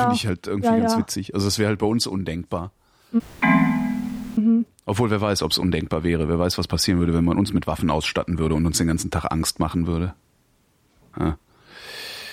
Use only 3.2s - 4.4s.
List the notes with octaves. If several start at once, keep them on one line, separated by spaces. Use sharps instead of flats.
E3 F#3 G#3 A3 B3 C4